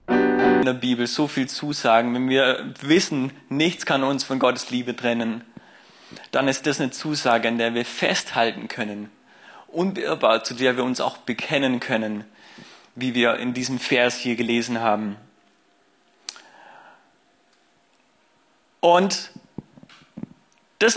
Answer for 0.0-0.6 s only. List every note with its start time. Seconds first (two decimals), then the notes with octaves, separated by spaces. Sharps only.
0.08 F#3 B3 D4 G4
0.39 F#3 B3 D4 G4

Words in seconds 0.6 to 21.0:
der Bibel, so viel Zusagen. Wenn wir wissen, nichts kann uns von Gottes Liebe trennen, dann ist das eine Zusage, an der wir festhalten können. Unbeirrbar, zu der wir uns auch bekennen können, wie wir in diesem Vers hier gelesen haben. Und das